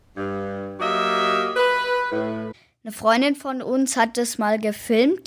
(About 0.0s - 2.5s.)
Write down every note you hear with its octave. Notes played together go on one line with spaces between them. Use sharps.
G2
F#3 A#3 G4 D#5 E5
B4
A2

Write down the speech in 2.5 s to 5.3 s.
Eine Freundin von uns hat das mal gefilmt.